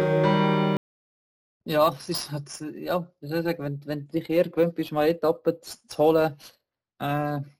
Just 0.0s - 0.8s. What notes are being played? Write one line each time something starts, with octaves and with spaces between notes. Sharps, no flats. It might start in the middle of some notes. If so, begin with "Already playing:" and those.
Already playing: D#3 F#3
G3